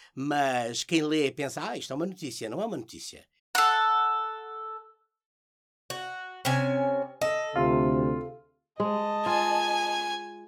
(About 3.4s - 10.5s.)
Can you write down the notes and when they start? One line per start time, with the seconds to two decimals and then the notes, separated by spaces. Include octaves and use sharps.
3.55 A4 F#5
5.90 F#4
6.45 C3 C#4 G#5
7.21 A4 D#5
7.56 D2 C3 F4
8.80 G#3 D#5 A5
9.26 F4 G#5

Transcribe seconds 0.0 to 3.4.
mas quem lê pensa, ah, isto é uma notícia, não é uma notícia.